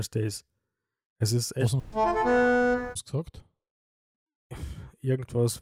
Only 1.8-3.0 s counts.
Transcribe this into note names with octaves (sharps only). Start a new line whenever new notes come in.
A3
F4
A4
B3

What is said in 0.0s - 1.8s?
als das. Es ist Was echt haben